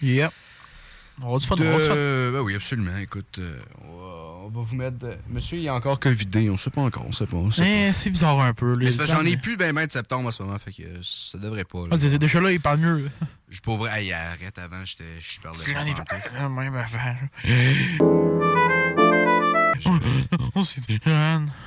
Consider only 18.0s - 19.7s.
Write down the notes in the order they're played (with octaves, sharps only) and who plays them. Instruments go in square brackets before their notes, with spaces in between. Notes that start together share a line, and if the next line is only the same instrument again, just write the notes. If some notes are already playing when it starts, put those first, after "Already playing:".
Already playing: [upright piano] F2 E3 G#3 D4 A4
[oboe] D5
B4
C5
[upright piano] F3 A3 D4 [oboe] D5
[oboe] C5
B4
D5
E5